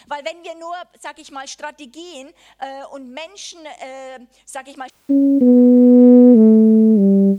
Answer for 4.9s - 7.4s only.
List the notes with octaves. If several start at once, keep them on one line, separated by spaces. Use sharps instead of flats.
C#4
B3
A3
G3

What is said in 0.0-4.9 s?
Weil wenn wir nur, sag ich mal, Strategien äh, und Menschen, äh, sag ich mal,